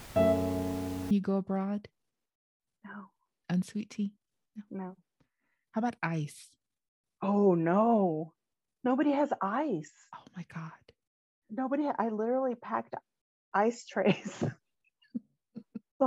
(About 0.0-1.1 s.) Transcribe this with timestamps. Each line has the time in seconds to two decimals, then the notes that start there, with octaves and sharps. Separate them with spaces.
0.16 F#2 F#3 A3 E5